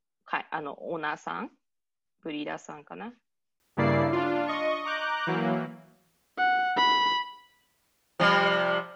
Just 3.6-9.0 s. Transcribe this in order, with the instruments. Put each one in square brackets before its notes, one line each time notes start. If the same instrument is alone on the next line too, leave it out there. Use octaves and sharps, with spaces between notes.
[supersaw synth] G2 C#3 A#3 E4 D5 C7
D4 F4
D#5 C#6
A#5 D6 F#6 G6
E3 F#3 A#3
[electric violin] F#5
B5
[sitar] C3 F3 G3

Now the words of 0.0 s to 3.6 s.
かあの、オーナーさんブリーダーさんかな